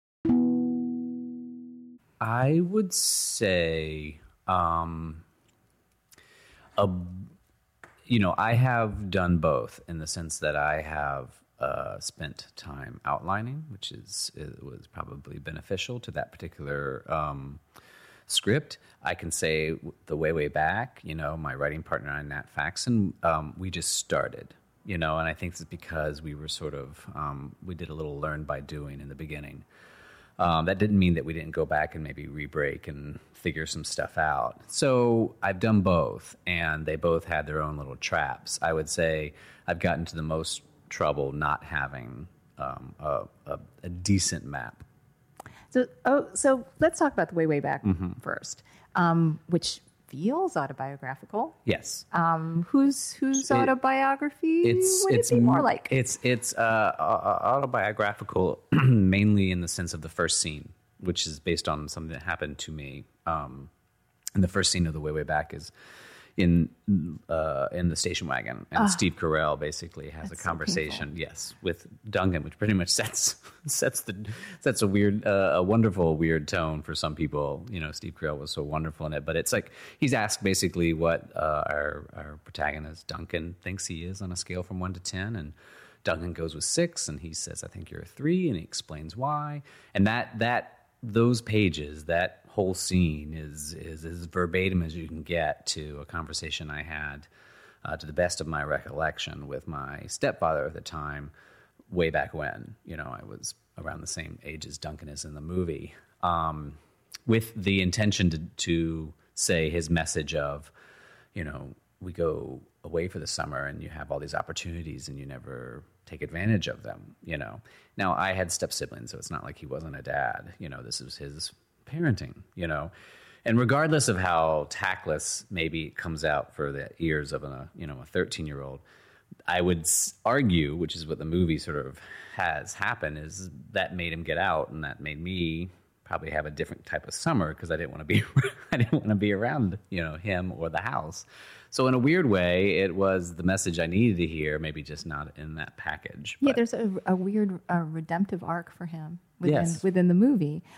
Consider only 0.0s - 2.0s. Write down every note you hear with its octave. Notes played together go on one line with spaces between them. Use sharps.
B3 E4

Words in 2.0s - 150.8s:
I would say, um, a, you know, I have done both in the sense that I have uh, spent time outlining, which is was probably beneficial to that particular um, script. I can say the way way back. You know, my writing partner Nat Faxon, um, we just started. You know, and I think it's because we were sort of um, we did a little learn by doing in the beginning. Um, that didn't mean that we didn't go back and maybe re-break and figure some stuff out. So I've done both, and they both had their own little traps. I would say I've gotten to the most trouble not having um, a, a, a decent map. So, oh, so let's talk about the way way back Mm-hmm. first, um, which feels autobiographical. Yes. Um, whose whose It- autobiography it's would it's it be more like? it's it's uh, autobiographical mainly in the sense of the first scene which is based on something that happened to me um, and the first scene of the way way back is in uh, in the station wagon. And Steve Carell basically has a Ah. That's so conversation yes with Duncan which pretty much sets sets the sets a weird uh, a wonderful weird tone for some people. You know Steve Carell was so wonderful in it. But it's like he's asked basically what uh, our our protagonist Duncan thinks he is on a scale from 1 to 10 and Duncan goes with 6 and he says I think you're a 3 and he explains why. And that that those pages, that whole scene is is as verbatim as you can get to a conversation I had, uh, to the best of my recollection, with my stepfather at the time, way back when. You know, I was around the same age as Duncan is in the movie, um, with the intention to to say his message of, you know, we go away for the summer and you have all these opportunities and you never take advantage of them, you know. Now, I had step siblings, so it's not like he wasn't a dad, you know, this was his parenting, you know. And regardless of how tactless maybe it comes out for the ears of a, you know, a 13-year-old, I would argue, which is what the movie sort of has happened, is that made him get out, and that made me probably have a different type of summer because I didn't want to be I didn't want to be around you know him or the house. So in a weird way, it was the message I needed to hear, maybe just not in that package. yeah, there's a, a weird uh, redemptive arc for him within Yes. within the movie,